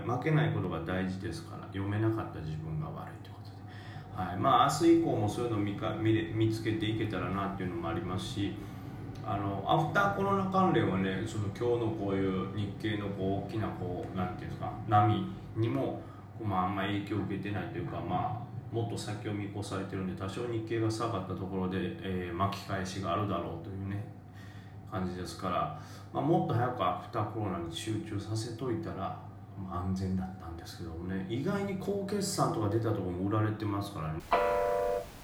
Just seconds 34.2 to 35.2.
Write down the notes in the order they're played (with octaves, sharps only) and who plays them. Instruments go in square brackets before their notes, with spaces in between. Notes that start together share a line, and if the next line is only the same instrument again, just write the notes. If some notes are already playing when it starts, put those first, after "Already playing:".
[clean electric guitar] A#4 B4 D5 E5 F5 B5